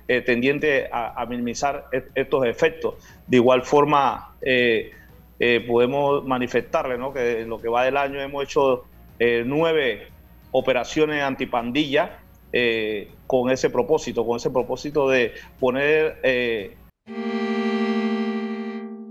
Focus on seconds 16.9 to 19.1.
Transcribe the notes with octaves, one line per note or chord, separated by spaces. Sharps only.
A3 A#3 G4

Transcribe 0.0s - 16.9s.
tendientes a, minimizar estos efectos. De igual forma, eh, podemos manifestarle ¿no? que en lo que va del año hemos hecho eh, nueve operaciones antipandilla eh, con ese propósito, con ese propósito de poner